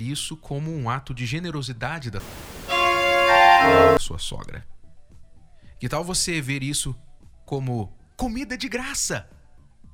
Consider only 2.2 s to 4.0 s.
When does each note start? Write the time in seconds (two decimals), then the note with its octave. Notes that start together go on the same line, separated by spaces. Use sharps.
2.69 F4 C#5 F5
3.28 G5 A5 A#5
3.60 F2 D#3 C#4 E5